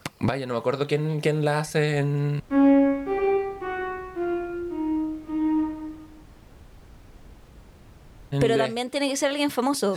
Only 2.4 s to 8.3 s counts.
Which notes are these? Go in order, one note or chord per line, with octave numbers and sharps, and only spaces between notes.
C#4
G4
F#4
F4
D#4
D#4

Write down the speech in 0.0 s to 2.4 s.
Vaya, no me acuerdo quién, quién la hace en.